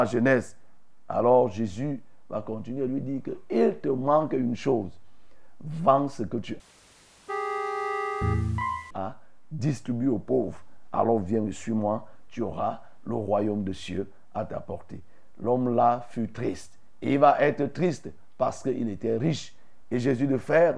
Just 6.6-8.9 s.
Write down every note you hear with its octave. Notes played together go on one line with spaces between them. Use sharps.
G4 G#4
E2 A2
B5 C6